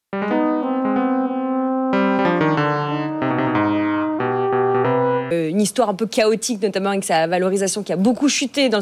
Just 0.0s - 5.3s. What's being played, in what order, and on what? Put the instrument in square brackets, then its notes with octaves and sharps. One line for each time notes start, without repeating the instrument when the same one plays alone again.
[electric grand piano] G3
G#3
[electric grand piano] B3 [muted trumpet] D#4
[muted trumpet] C4
[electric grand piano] G#3
B3
[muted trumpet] C4
[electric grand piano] G3
G3
[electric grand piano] F3 [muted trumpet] D4
[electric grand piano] D#3
D3
[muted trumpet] D#4
[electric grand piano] C3
B2
C3
B2
G#2
[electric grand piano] B2 [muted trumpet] G4
[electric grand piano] B2
B2
[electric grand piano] C3 [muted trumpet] B4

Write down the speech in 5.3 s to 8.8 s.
une histoire un peu chaotique, notamment avec sa valorisation qui a beaucoup chuté dans le